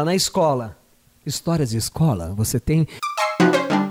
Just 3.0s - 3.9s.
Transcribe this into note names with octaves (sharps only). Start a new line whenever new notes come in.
D6
D#5 G#5 C6 C#6 E6 C7
C3 F3 D#4 F#4 B4
C#4 C5
D3 G3 D4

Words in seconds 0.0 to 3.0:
na escola, histórias de escola, você tem,